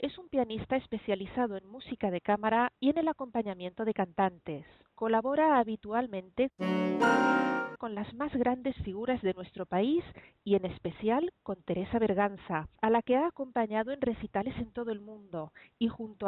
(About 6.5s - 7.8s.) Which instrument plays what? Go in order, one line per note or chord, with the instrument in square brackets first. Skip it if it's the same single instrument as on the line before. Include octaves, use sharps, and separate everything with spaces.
[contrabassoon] D2 [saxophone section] F#3
[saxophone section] D#3 F#3 C4 [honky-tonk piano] A#3 A#5 F6